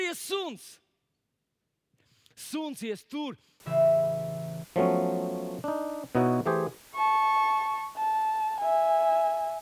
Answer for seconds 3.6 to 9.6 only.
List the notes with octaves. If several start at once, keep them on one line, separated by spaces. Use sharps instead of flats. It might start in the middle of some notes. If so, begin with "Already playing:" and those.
A1 C#3 E3 E5 B5
F3 F#3 A3 B3 C#4
D4 D#4
B2 B3 D#4 E4 F#4 C#5
E3 A3 G4 G#4 C5
A5 C#6
A5
E5 G#5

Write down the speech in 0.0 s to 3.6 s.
ies suns? Suns ies tur,